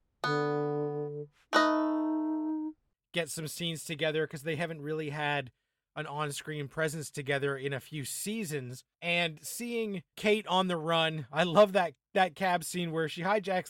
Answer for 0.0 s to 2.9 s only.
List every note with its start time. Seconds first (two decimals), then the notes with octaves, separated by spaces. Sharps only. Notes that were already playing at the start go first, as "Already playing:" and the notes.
0.24 D3 B3
1.53 A3 D#4 B4 D#5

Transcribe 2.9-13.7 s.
get some scenes together because they haven't really had an on-screen presence together in a few seasons. And seeing Kate on the run I love that that cab scene where she hijacks